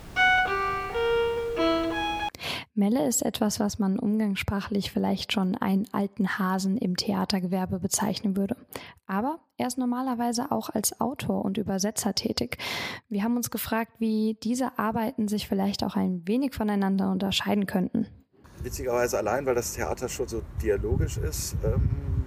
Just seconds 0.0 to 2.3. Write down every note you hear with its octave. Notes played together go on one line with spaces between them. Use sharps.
F#5
G4
A#4
E4
G#5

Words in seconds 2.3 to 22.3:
Melle ist etwas, was man umgangssprachlich vielleicht schon einen alten Hasen im Theatergewerbe bezeichnen würde. Aber er ist normalerweise auch als Autor und Übersetzer tätig. Wir haben uns gefragt, wie diese Arbeiten sich vielleicht auch ein wenig voneinander unterscheiden könnten. Witzigerweise allein, weil das Theater schon so dialogisch ist, ähm,